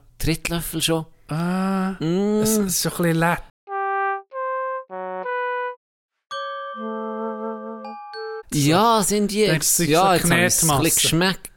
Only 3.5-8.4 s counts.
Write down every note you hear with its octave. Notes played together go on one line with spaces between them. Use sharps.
G4
C5
F#3
B4
C#5 D6 G6 G7
A3 C5
G#5
A4 G6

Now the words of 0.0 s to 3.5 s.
Dritter Löffel schon? Ah, es, es ist so ein bisschen lätt.